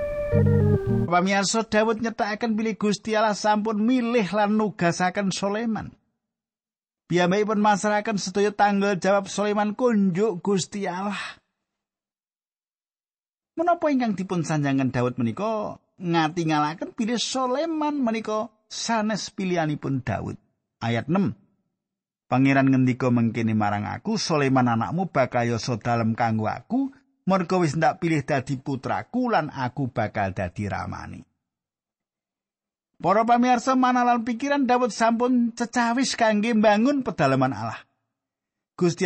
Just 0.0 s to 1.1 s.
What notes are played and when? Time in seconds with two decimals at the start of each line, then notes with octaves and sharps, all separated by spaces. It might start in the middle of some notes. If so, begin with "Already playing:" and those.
Already playing: D5
0.32 G2 D3 G#3 A#4
0.46 A#4
0.60 G#4
0.74 G4
0.86 A#2 G3 A#3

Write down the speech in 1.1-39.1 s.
pamirsa Daud nyetakaken bilih Gusti Allah sampun milih lan nugasaken Soleman. Piyambakipun masrahaken sedaya tanggal jawab Soleman kunjuk Gusti Allah. Menapa ingkang dipun sanjangan Daud menika ngatingalaken pilih Soleman menika sanes pilihanipun Daud. Ayat 6. Pangeran ngendika mengkene marang aku, Soleman anakmu bakal yoso dalem kanggo aku, mergo wis ndak pilih dadi putraku lan aku bakal dadi ramani. Para pamirsa manalan pikiran Daud sampun cecawis kangge mbangun pedalaman Allah. Gusti